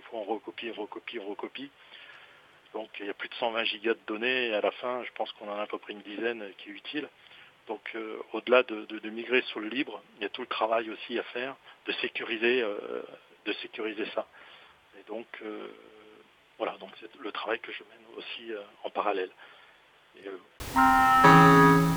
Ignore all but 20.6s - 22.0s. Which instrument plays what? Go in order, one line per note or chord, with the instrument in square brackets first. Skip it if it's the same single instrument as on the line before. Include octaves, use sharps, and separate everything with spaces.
[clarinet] C4 [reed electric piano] A#5 C6 F6
[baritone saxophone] C#3 [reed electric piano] E3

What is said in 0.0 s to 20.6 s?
fois on recopie, recopie, recopie. Donc il y a plus de 120 gigas de données, et à la fin, je pense qu'on en a à peu près une dizaine qui est utile. Donc euh, au-delà de, migrer sur le libre, il y a tout le travail aussi à faire de sécuriser de sécuriser ça. Et donc, euh, voilà, donc c'est le travail que je mène aussi euh, en parallèle. Euh,